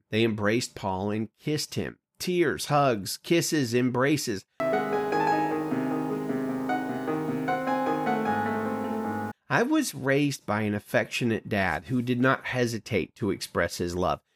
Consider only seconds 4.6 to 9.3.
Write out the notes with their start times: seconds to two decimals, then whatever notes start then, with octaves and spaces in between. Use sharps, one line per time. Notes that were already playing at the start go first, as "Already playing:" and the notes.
Already playing: C3 D#3 E5
4.72 G#3 F#5
4.92 G#3 G#5
5.12 D#3 G#5
5.20 A5
5.27 D#4 G#5
5.51 D#3
5.71 C3
5.91 D#3
6.10 G#3
6.29 C3
6.49 C3
6.69 D#4 F#5
6.89 C3
7.08 D#3
7.28 C3
7.48 C4 F#5
7.67 C4 G#5
7.86 D#3 G#5
8.06 A3 F#5
8.25 G#2 G#5
8.46 A3
8.65 C4
8.84 A3
9.04 G#2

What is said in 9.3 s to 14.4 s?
I was raised by an affectionate dad who did not hesitate to express his love.